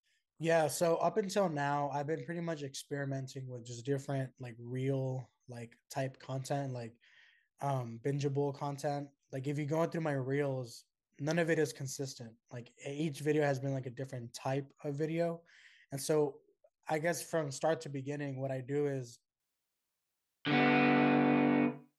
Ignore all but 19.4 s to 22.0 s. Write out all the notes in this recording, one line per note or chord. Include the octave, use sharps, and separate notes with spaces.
D3 B3